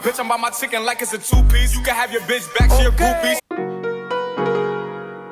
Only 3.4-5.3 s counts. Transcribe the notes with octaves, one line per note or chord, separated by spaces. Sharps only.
F4
C#3 F#3 A#3 F#4
A#4
B4
C#3 F#3 A#3 G#4
A#4
G#4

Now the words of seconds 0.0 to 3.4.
Bitch, I'm by my chicken like it's a two piece. You can have your bitch back, she a groupie.